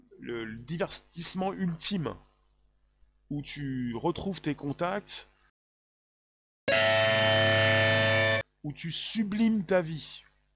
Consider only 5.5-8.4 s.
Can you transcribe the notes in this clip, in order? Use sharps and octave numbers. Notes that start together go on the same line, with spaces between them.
C#5 E5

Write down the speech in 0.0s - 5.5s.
le, divertissement ultime où tu retrouves tes contacts,